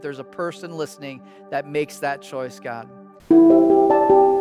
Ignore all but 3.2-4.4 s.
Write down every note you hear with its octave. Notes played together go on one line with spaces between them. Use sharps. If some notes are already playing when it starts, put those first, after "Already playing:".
E4
G4 C5 E5
G4
D5 A5
G4